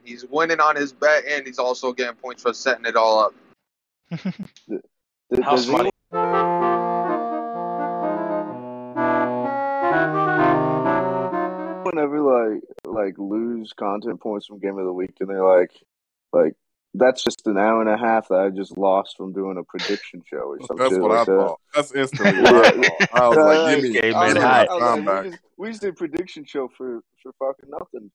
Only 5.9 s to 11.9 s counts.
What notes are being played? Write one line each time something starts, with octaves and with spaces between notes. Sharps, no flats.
F3 A4
A#4
G4 A4
A#3 F4 G4
F#4
A#3 D#4 F4
D#4
F3
D4
G#3 D#4
E4
D#4
B2
B2 D4 E4
C#4
F4
D#3 E4 F#4
G4
F#4
C3 D#4 F4
F#3 D4 E4
F#3 D#4 F4
D#4
E4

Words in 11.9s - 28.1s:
anyone ever like like lose content points from game of the week and they're like, like that's just an hour and a half that I just lost from doing a prediction show or something. That's what like I that. thought. That's instantly what I thought. I was like, give me, Game I was in like, high. I was Come like, back. we, just, we just did a prediction show for for fucking nothing.